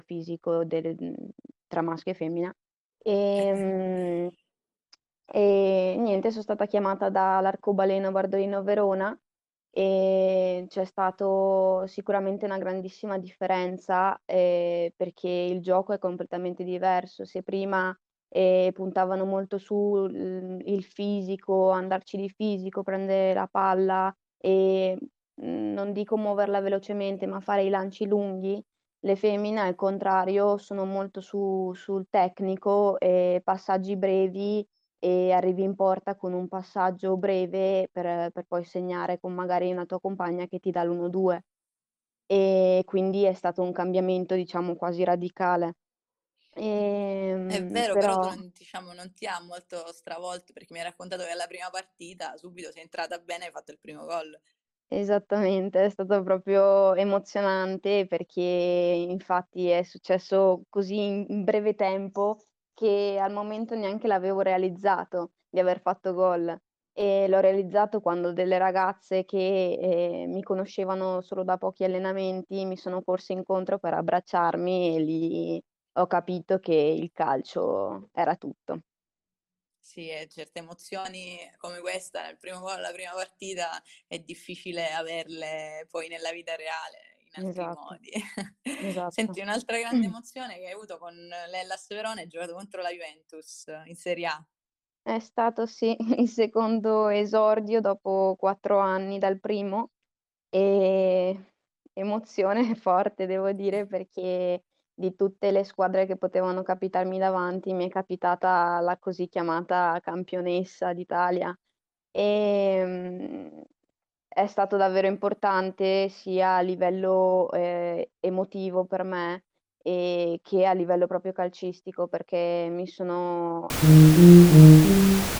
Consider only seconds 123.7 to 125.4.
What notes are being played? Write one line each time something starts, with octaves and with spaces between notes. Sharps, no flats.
D#3
F3
D#3
G3